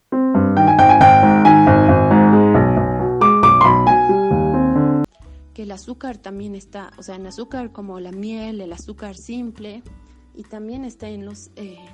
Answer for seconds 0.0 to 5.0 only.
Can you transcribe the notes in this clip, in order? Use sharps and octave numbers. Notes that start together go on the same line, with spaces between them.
C4
G2
D#3 G5
G#5
G#1 G5
G#5
G#1 G5
G#2
D#3 G#5
G#1
G#1
G#2
G#3
B1
B1
B2
G#3 D6
B1 D6
C6
B1 B5
B2 G#5
G3
D#2
C4
D3